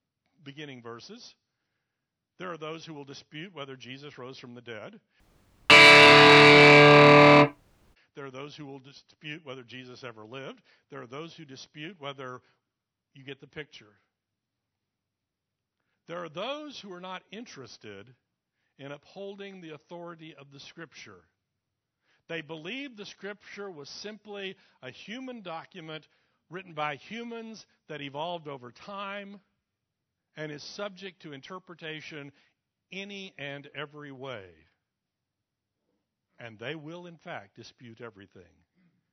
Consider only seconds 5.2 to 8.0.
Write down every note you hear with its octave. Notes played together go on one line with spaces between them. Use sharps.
D3 E4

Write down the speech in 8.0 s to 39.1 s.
There are those who will dispute whether Jesus ever lived. There are those who dispute whether you get the picture. There are those who are not interested in upholding the authority of the Scripture. They believe the Scripture was simply a human document written by humans that evolved over time and is subject to interpretation any and every way. And they will, in fact, dispute everything.